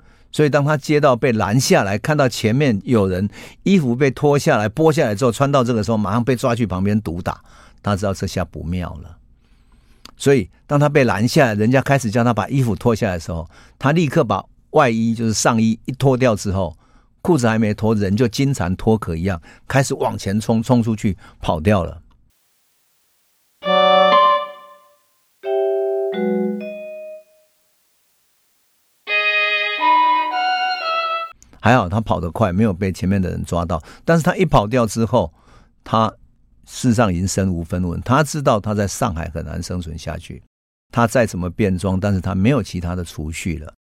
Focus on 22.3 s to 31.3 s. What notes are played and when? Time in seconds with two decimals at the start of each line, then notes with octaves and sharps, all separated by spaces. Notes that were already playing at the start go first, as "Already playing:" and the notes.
23.64 F#3 D5
24.12 C6
25.43 G4 C#5 E5 G5
26.12 F#3 G#3 F#4 B4
26.61 D#5
29.08 G#4 D#5
29.81 D#4 B5
30.33 F#5 F6
30.83 E5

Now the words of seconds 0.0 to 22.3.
所以，当他接到被拦下来，看到前面有人衣服被脱下来、剥下来之后，穿到这个时候，马上被抓去旁边毒打。他知道这下不妙了。所以，当他被拦下来，人家开始叫他把衣服脱下来的时候，他立刻把外衣，就是上衣一脱掉之后，裤子还没脱，人就金蝉脱壳一样，开始往前冲，冲出去跑掉了。